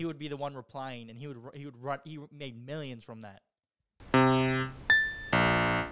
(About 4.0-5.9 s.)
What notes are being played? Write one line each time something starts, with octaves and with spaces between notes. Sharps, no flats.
C3
A6
A#1